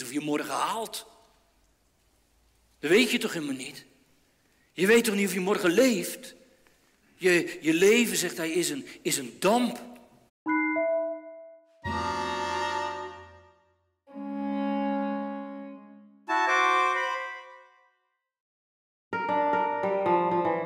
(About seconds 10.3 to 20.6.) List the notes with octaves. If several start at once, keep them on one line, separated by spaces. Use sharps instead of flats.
D#4 B5 F#6 C7
E5
F2 F3 A3 B3 D4 F#4 A#5
G#3 C#4
E4 F#4 A5
F#4 C5 D6
C5 B5
A#4
D4
A#4
G3
F3
F3
E3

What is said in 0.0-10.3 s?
of je morgen haalt. Dat weet je toch helemaal niet? Je weet toch niet of je morgen leeft? Je, je leven, zegt hij, is een, is een damp.